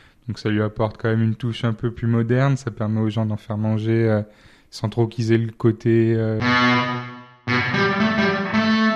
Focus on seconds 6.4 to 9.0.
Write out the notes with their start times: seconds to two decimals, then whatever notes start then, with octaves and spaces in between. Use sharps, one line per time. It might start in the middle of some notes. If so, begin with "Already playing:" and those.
6.41 B2
7.48 B2
7.74 G3
8.00 A3
8.18 G3
8.54 A3